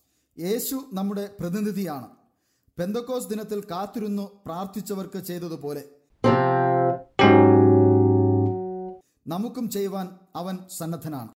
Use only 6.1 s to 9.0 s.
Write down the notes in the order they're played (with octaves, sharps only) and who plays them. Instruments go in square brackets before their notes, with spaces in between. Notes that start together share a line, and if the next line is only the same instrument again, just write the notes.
[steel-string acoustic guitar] C3 F3 C4
[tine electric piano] G#2 C#4 G4 [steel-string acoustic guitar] F#3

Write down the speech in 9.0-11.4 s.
നമുക്കും ചെയ്യുവാൻ അവൻ സന്നദ്ധനാണ്.